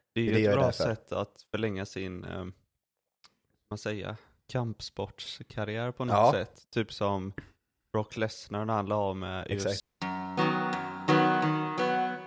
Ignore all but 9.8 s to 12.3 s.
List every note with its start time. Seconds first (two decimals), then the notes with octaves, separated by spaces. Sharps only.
10.01 F#2
10.37 D#3 F#3 B3
10.73 F#2
11.08 D#3 F#3 B3
11.42 D#3
11.78 F#3 B3